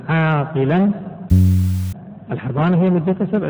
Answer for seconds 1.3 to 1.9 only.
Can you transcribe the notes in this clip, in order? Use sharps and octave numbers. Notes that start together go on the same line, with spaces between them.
F#2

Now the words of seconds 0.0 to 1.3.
عاقلا